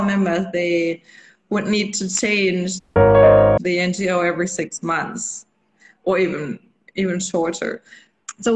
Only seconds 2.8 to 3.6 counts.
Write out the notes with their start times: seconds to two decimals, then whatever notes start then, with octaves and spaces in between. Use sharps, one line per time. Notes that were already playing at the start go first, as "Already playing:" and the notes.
2.96 G#1 A#4 C#5
3.15 C#5
3.23 C5 D#5